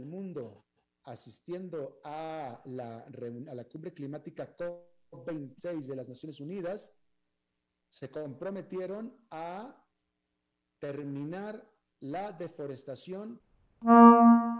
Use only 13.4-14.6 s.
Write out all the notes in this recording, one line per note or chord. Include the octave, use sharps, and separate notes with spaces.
A#3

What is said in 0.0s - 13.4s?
mundo asistiendo a la, a la cumbre climática COP26 de las Naciones Unidas, se comprometieron a terminar la deforestación